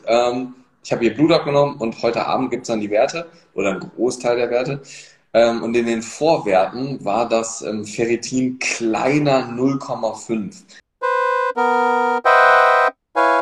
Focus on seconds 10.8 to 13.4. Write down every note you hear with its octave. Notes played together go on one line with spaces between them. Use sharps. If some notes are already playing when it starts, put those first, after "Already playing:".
B4 C5
B3 A#4
B4 C5 D#5 E5 F#5 G5
E4 B4 C#5 F5 G#5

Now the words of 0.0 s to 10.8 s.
Ähm, ich habe ihr Blut abgenommen und heute Abend gibt es dann die Werte oder einen Großteil der Werte. Ähm, und in den Vorwerten war das ähm, Ferritin kleiner 0,5.